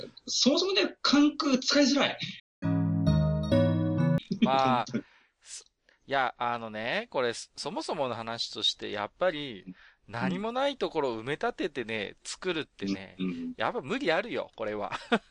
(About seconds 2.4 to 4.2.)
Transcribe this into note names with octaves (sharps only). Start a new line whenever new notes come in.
G#2 E3 G#3 C#4
D#2 D#3 G#3 D#5
D#5
G#2 E3 B3 D#4 C#5
C#3 E3 B3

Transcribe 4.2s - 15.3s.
まあいや、あのね、これ、そそもそもの話として、やっぱり、何もないところを埋め立ててね、作るってね、うん。やっぱ無理あるよ、これは。